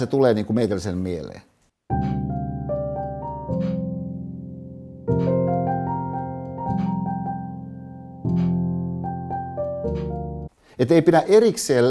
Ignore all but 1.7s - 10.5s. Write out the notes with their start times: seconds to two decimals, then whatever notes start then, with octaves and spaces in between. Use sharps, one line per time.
1.90 D2 C3 G3 G5
2.29 F5
2.69 D5
2.96 G5
3.22 A#5
3.48 F2 C3 G3 C5
5.08 F2 C3 F3 A#4
5.27 C5
5.47 F5
5.67 G5
5.87 A#5
6.13 G5
6.58 A#5
6.66 F2 C3 G3 G5
6.86 A#5
7.06 G5
7.26 G5
8.24 F2 C3 F3
9.04 G5
9.31 G5
9.57 D5
9.84 D2 D3 F3 A#4
10.10 F5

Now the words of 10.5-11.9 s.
Että ei pidä erikseen